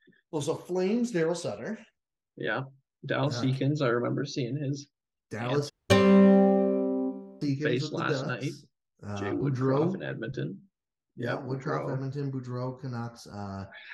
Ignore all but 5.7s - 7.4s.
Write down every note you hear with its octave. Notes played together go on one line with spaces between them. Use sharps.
G3 C4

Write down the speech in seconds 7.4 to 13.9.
Eakins face last Ducks, uh, Jay Woodcroft in Edmonton. yeah, Woodcroft, Boudreau. Edmonton, Boudreau, Canucks, uh,